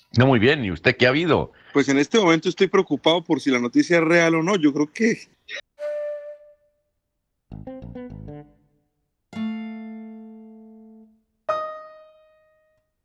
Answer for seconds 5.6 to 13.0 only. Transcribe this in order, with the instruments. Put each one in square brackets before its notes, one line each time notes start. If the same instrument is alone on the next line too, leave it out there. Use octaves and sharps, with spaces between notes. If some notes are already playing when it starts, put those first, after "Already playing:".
[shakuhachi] D5
[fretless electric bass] G#1
C4
A#1
B3
G#1
D3
[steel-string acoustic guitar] A3 F5
[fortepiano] D#5 D#6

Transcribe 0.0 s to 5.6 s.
No, muy bien. ¿Y usted qué ha habido? Pues en este momento estoy preocupado por si la noticia es real o no. Yo creo que